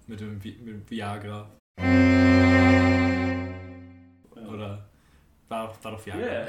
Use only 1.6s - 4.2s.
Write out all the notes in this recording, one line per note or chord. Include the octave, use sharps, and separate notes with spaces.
F#2 C4